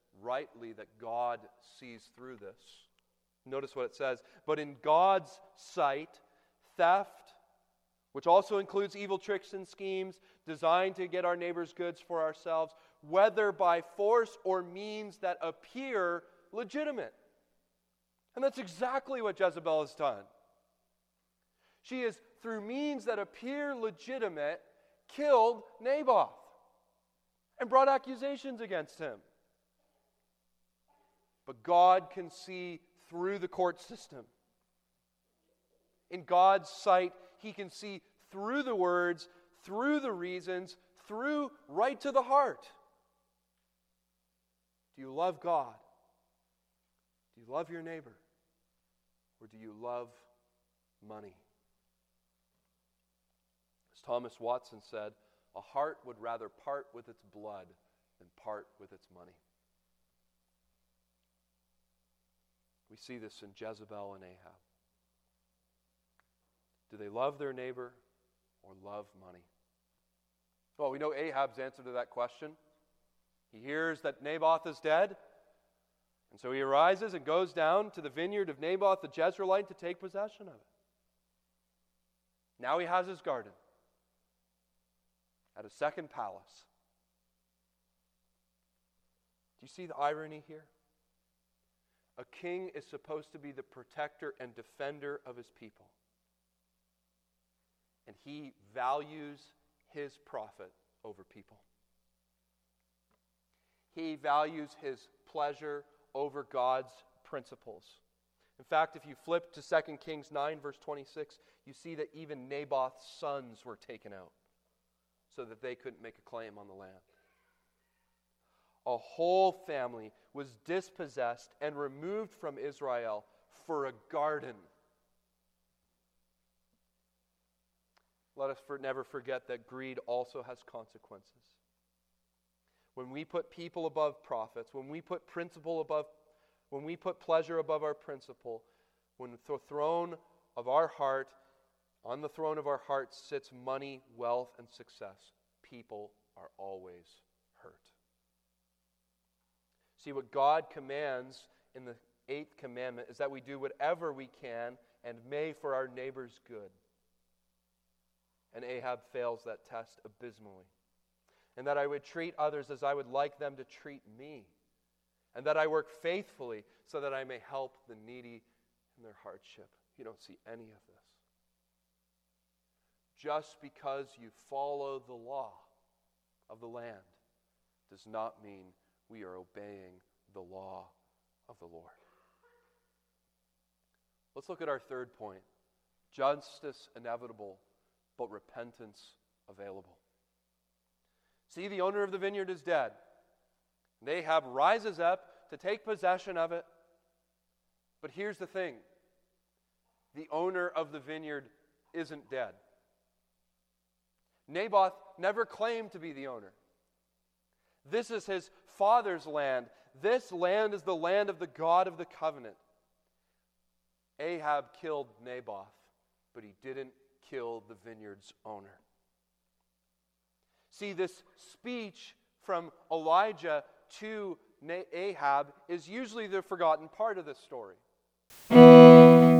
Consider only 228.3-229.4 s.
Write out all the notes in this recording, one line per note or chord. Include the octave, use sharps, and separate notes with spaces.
E3 B3